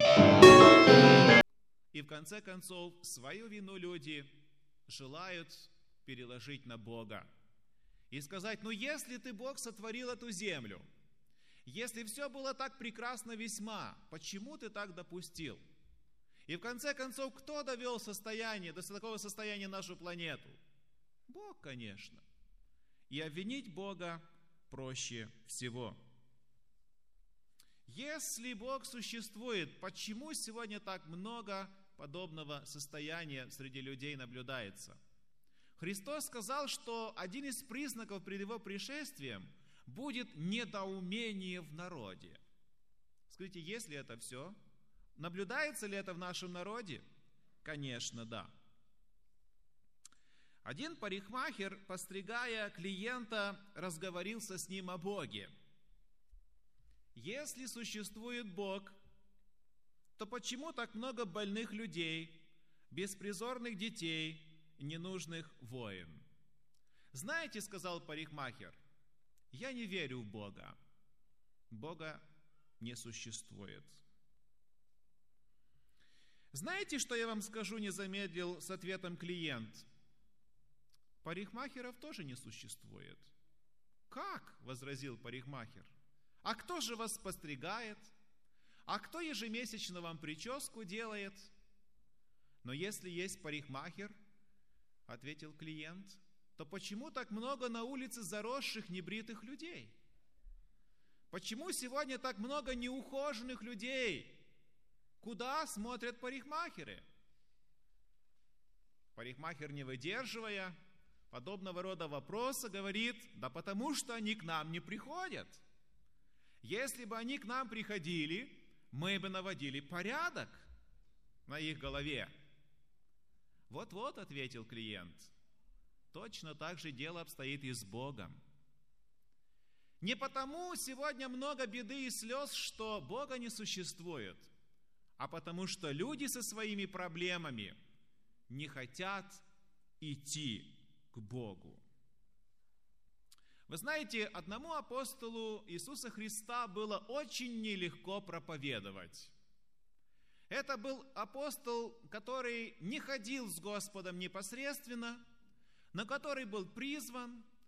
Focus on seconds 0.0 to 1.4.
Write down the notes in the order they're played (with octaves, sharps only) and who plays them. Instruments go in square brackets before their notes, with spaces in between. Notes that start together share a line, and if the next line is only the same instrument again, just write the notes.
[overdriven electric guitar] D5 E5
[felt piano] A1 D3 [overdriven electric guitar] G2
[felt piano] B1 [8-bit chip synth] F#4 [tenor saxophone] C#5
[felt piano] E4 A4 E6 [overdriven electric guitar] C5
[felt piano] C#3 B3 [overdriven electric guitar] F#3 B4 [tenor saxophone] C4
[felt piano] A#2 G#6 C7 [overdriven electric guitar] A#4 D5